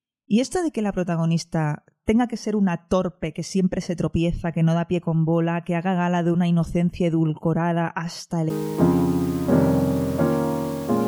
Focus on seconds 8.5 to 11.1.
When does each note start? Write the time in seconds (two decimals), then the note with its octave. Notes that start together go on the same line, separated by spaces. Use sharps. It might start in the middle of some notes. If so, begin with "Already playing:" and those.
Already playing: D#3 G#3 D#4
8.78 F2 C#3 F3
9.48 F2 C3 D#3 G3 C#4
10.18 D#3 A#3 C#4 F4
10.88 A#2 G#3 C#4 F4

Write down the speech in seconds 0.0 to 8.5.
Y esto de que la protagonista tenga que ser una torpe que siempre se tropieza, que no da pie con bola, que haga gala de una inocencia edulcorada hasta el